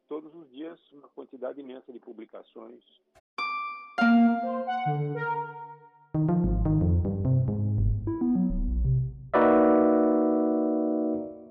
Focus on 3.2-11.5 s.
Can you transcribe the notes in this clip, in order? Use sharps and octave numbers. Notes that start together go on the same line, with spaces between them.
D6
A#3 F5
C5
F#5
D3
A#4
D#3
F3
G#1
D#3
F2
G2
C3
G#2
G1
E4
B3
F#3
D1
A#1
C3
A#3 D#4 F#4 B4 D5 E5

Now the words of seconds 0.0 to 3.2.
todos os dias uma quantidade imensa de publicações